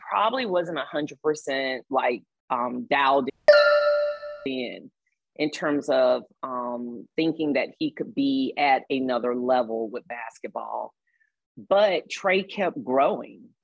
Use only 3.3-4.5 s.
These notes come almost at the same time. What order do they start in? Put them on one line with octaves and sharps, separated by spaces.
D5 F6 E6